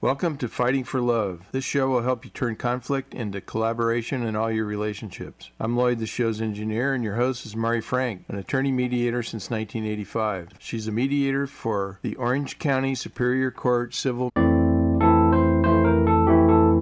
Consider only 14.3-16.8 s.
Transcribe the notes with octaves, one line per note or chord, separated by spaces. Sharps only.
F2 E3 A3 C4 E4 D5
F2 E3 A3 C4 E4 A4
C5
F2 E3 A3 C4 E4 C5
A#4
A4
F2 E3 A3 C4 E4 G4
A4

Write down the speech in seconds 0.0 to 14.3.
Welcome to Fighting for Love. This show will help you turn conflict into collaboration in all your relationships. I'm Lloyd, the show's engineer, and your host is Mari Frank, an attorney mediator since 1985. She's a mediator for the Orange County County Superior Court Civil